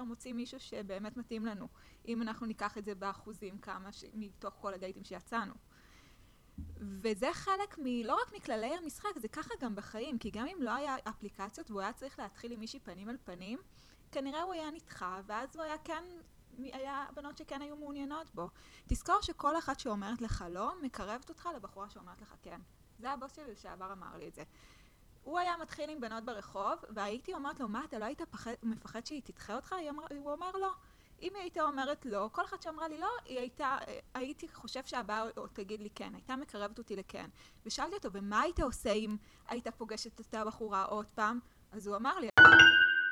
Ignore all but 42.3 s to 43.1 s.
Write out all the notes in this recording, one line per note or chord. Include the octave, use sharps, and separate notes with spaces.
F#6
E6
G6
F7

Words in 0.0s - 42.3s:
מוצאים מישהו שבאמת מתאים לנו, אם אנחנו ניקח את זה באחוזים כמה ש... מתוך כל הדייטים שיצאנו. וזה חלק מ... לא רק מכללי המשחק, זה ככה גם בחיים, כי גם אם לא היה אפליקציות והוא היה צריך להתחיל עם מישהי פנים על פנים, כנראה הוא היה נדחה, ואז הוא היה כן, היה בנות שכן היו מעוניינות בו. תזכור שכל אחת שאומרת לך לא, מקרבת אותך לבחורה שאומרת לך כן. זה הבוס שלי לשעבר אמר לי את זה. הוא היה מתחיל עם בנות ברחוב, והייתי אומרת לו, מה, אתה לא היית פחד, מפחד שהיא תדחה אותך? אמר, הוא אומר, לא. אם היא הייתה אומרת לא, כל אחת שאמרה לי לא, היא הייתה, הייתי חושב שהבאה תגיד לי כן, הייתה מקרבת אותי לכן. ושאלתי אותו, ומה היית עושה אם היית פוגשת את אותה בחורה עוד פעם? אז הוא אמר לי,